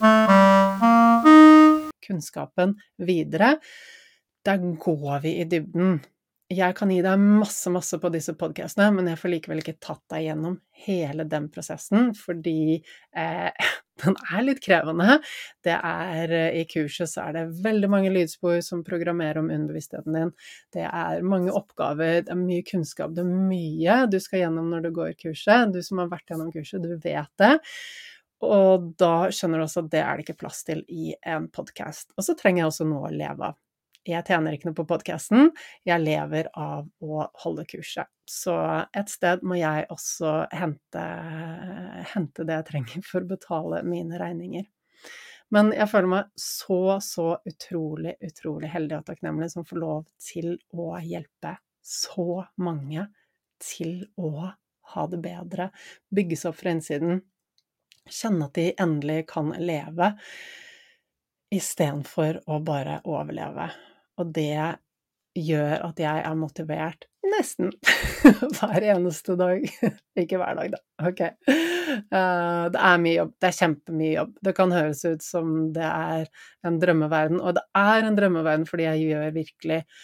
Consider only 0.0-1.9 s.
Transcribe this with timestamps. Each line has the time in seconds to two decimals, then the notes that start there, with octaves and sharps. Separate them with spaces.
0.03 A3
0.28 G3
0.82 A#3
1.25 D#4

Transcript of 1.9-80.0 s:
kunnskapen videre. Der går vi i dybden jeg kan gi deg masse, masse på disse podkastene, men jeg får likevel ikke tatt deg gjennom hele den prosessen, fordi eh, den er litt krevende. Det er I kurset så er det veldig mange lydspor som programmerer om underbevisstheten din. Det er mange oppgaver, det er mye kunnskap, det er mye du skal gjennom når du går kurset. Du som har vært gjennom kurset, du vet det. Og da skjønner du også at det er det ikke plass til i en podkast. Og så trenger jeg også noe å leve av jeg tjener ikke noe på podkasten, jeg lever av å holde kurset. Så et sted må jeg også hente, hente det jeg trenger for å betale mine regninger. Men jeg føler meg så, så utrolig, utrolig heldig og takknemlig som får lov til å hjelpe så mange til å ha det bedre, bygge seg opp fra innsiden, kjenne at de endelig kan leve, istedenfor å bare overleve. Og det gjør at jeg er motivert nesten hver eneste dag. Ikke hver dag, da. Ok. Uh, det er mye jobb. Det er kjempemye jobb. Det kan høres ut som det er en drømmeverden, og det er en drømmeverden fordi jeg gjør virkelig